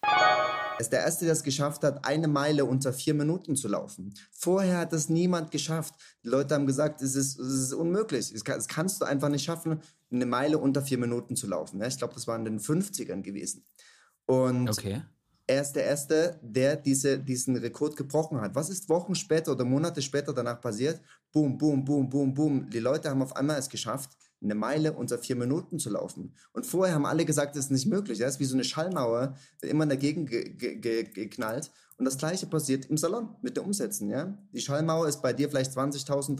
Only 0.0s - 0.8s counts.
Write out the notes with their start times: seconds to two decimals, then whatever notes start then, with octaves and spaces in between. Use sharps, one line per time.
0.03 G#5
0.08 D6
0.12 F#5
0.17 C#6
0.21 D#5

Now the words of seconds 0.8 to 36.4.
ist der Erste, der es geschafft hat, eine Meile unter vier Minuten zu laufen. Vorher hat das niemand geschafft. Die Leute haben gesagt, es ist, es ist unmöglich. Es, kann, es kannst du einfach nicht schaffen, eine Meile unter vier Minuten zu laufen. Ja, ich glaube, das war in den 50ern gewesen. Und okay. Er ist der Erste, der diese, diesen Rekord gebrochen hat. Was ist Wochen später oder Monate später danach passiert? Boom, boom, boom, boom, boom. Die Leute haben auf einmal es geschafft, eine Meile unter vier Minuten zu laufen. Und vorher haben alle gesagt, das ist nicht möglich. Das ist wie so eine Schallmauer, immer dagegen ge ge geknallt. Und das Gleiche passiert im Salon mit den Umsätzen. Ja? Die Schallmauer ist bei dir vielleicht 20.000,